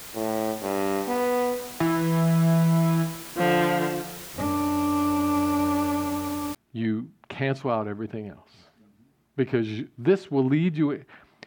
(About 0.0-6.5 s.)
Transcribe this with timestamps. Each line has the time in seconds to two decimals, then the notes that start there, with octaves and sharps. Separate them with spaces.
0.15 A2
0.62 G2
1.08 B3
1.80 E3
3.37 D3 F3
4.36 F#2 D4